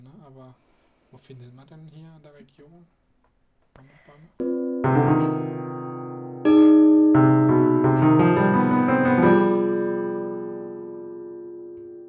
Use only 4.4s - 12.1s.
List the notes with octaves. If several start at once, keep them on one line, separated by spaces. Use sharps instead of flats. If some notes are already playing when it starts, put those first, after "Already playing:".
Already playing: C4 F4 B4 D5
C3
D3
D#3
D#4 G#4 D5
C3
B2
C3
D#3
F3
G3
B3
B3
C4
B3
F3
G3 F4 G#4 D5